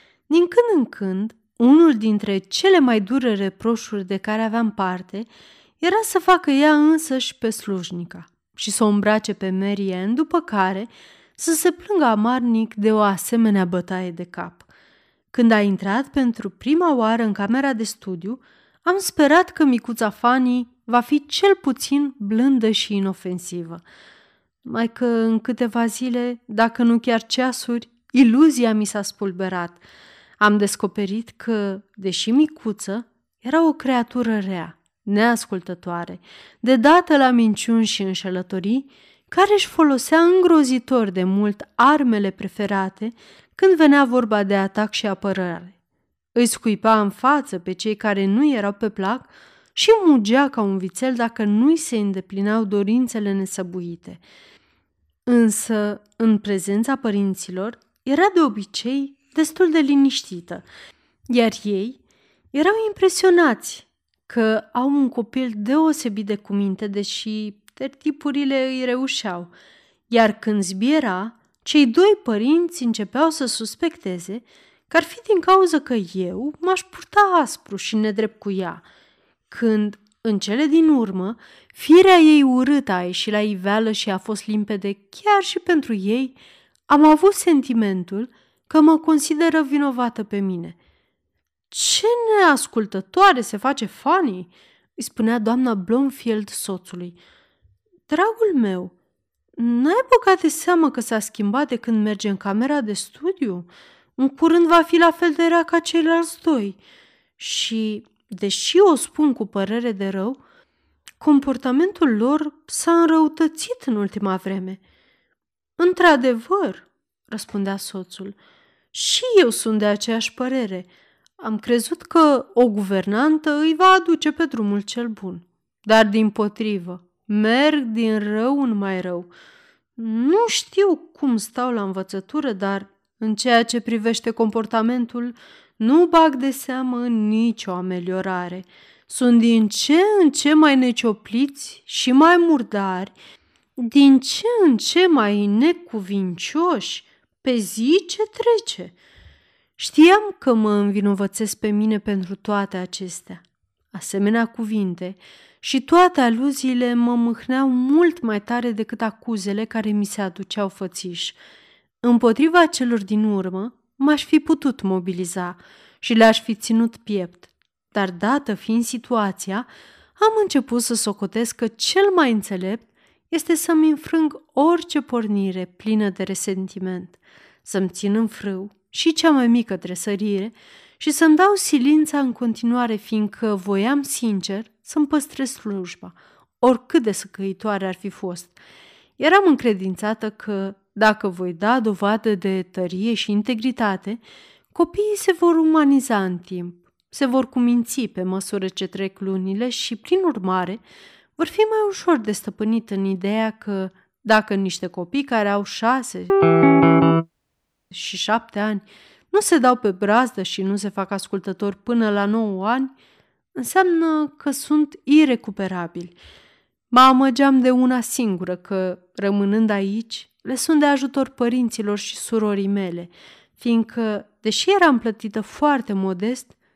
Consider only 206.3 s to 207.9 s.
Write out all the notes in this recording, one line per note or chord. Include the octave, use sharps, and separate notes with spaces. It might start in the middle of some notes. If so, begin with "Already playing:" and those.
Already playing: G4
E3
C#4
E3
E3